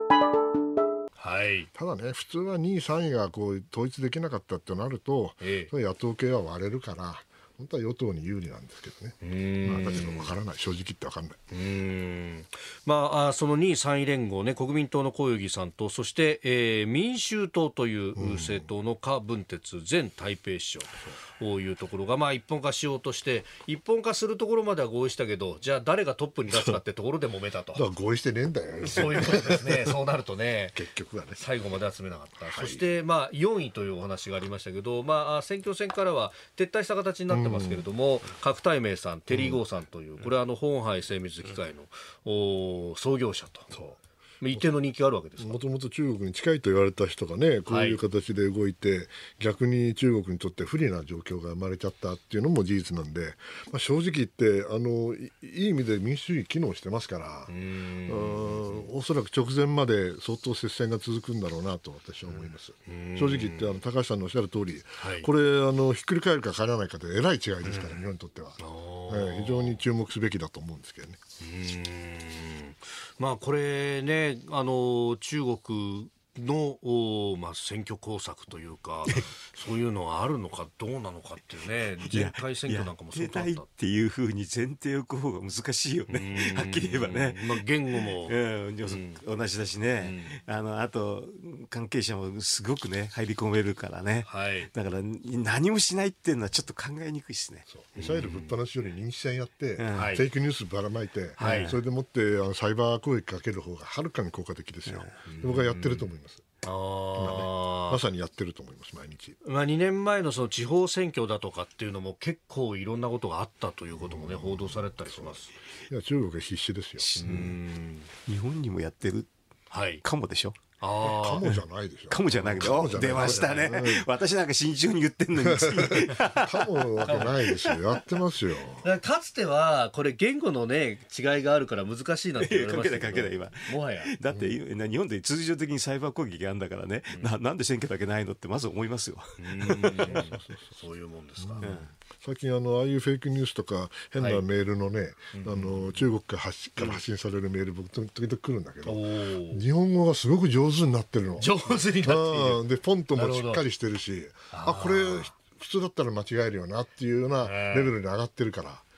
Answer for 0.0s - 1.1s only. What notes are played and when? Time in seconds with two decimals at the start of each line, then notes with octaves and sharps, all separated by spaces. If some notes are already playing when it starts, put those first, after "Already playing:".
Already playing: A4
0.10 D4 G#5 B5
0.21 D5
0.33 A4
0.54 D4
0.77 G#4 E5